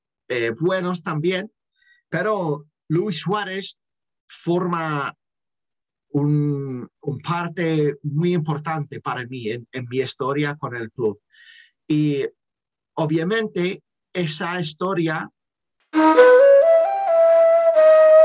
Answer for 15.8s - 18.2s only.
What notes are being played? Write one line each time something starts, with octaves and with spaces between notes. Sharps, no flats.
D#4
B4
C#5
E5
G5
E5
D#5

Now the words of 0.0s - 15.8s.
eh, buenos también, pero Luis Suárez forma un, parte muy importante para mí en, mi historia con el club. Y obviamente esa historia